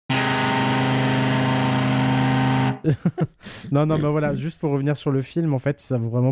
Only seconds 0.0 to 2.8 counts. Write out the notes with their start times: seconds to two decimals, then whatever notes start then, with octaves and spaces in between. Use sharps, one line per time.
0.10 C3 G#3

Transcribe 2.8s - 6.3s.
non, non, mais voilà, juste pour revenir sur le film, en fait, ça vaut vraiment